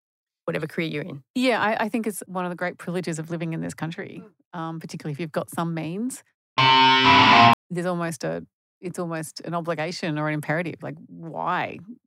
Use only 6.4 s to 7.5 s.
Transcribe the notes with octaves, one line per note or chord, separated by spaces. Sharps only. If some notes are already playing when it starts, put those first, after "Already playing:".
C3
G2
A2
A#2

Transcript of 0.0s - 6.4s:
whatever career you're in. Yeah, I, I think it's one of the great privileges of living in this country, um, particularly if you've got some means.